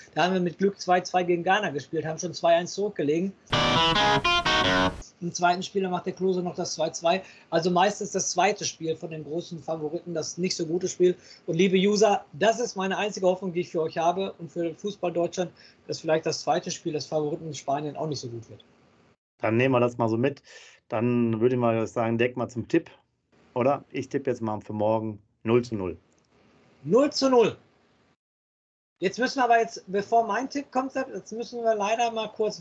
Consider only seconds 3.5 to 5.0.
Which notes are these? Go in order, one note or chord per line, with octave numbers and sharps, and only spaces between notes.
B2 D5
E3
C#3 G#3
F4
D#4 F#4
F#2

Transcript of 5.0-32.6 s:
Im zweiten Spiel macht der Klose noch das 2-2. Also meistens das zweite Spiel von den großen Favoriten, das nicht so gute Spiel. Und liebe User, das ist meine einzige Hoffnung, die ich für euch habe und für Fußball Deutschland, dass vielleicht das zweite Spiel des Favoriten in Spanien auch nicht so gut wird. Dann nehmen wir das mal so mit. Dann würde ich mal sagen, deck mal zum Tipp, oder? Ich tippe jetzt mal für morgen 0 zu 0. 0 zu 0. Jetzt müssen wir aber jetzt, bevor mein Tipp kommt, jetzt müssen wir leider mal kurz